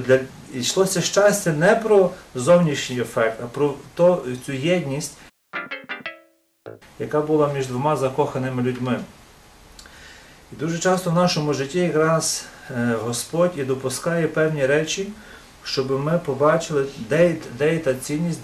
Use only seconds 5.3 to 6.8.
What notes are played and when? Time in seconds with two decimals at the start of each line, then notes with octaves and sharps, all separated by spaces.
5.53 F3 G3 C4 D4 E4 F4
5.71 C#4 G#4 A4 C5
5.89 G#3 B3 D4 G4 F5 A5
6.06 E4 C#5 D#5 E5
6.66 A1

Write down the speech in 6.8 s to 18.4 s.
яка була між двома закоханими людьми. І дуже часто в нашому житті якраз е, Господь і допускає певні речі, щоб ми побачили, де, де є та цінність,